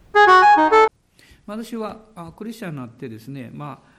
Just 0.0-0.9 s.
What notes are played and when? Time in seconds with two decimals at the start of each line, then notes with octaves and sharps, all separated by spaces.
0.15 G#4
0.27 F#4
0.42 G#5
0.57 D#4
0.72 A4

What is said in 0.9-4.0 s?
私はクリスチャンになってですねま